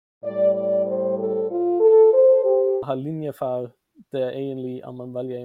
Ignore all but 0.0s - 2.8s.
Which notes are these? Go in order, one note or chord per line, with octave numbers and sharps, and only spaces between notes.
A2 G3 D5
D5
C5
A4
F4
A4
C5
G4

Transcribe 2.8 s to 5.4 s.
har linjefag, det är egentligen att man väljer